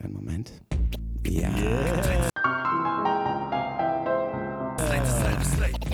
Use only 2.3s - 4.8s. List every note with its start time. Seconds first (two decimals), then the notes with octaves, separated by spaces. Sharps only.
2.36 G6
2.44 C3 C#6 F6
2.65 C6 E6
2.72 E3
2.85 G#5 C6
2.98 G#3
3.05 G5 A#5
3.25 C#2 G5 A#5
3.52 C3 F5 G#5
3.79 E3 E5 G5
4.06 G#3 C5 E5
4.33 C#2
4.60 C3